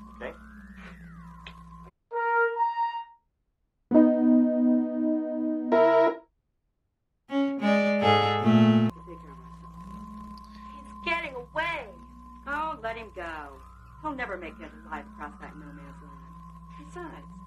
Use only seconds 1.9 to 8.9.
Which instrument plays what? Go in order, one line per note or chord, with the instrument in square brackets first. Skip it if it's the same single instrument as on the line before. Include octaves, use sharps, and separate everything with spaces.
[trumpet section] A#4
A#5
[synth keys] B3 D#4
[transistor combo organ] E4 A#4
[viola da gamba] C#4
G#3 D5
G#2 G#4 A4
A#2 A3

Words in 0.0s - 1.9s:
okay? I